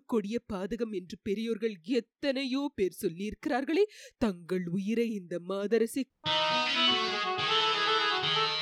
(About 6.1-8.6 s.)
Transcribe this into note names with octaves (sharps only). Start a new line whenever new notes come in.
E3 D#4
B3
C#4
B3 E4
F#4
A3
F#4
G#3
G#4
F#4
D#3 G#4
E3 A4
A4
G#4
A4
G#4
F#4
D#3 G#4
A4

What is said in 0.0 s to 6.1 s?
கொடிய பாதகம் என்று பெரியோர்கள் எத்தனையோ பேர் சொல்லியிருக்கிறார்களே. தங்கள் உயிரை இந்த மாதரசை